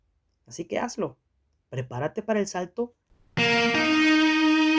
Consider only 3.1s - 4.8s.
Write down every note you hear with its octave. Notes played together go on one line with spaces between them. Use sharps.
A#3
D#4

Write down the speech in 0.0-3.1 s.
Así que hazlo. Prepárate para el salto